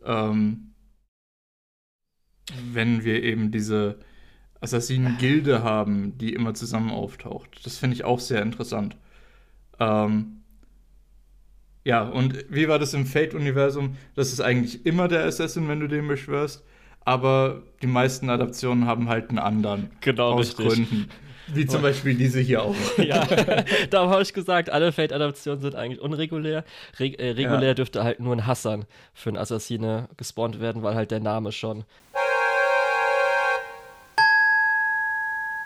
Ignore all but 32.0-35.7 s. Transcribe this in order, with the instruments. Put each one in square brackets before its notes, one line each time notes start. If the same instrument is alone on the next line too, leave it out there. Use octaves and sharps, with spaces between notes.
[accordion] A#4 C5 C#5 G5 G#5
[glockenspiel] A5 G#6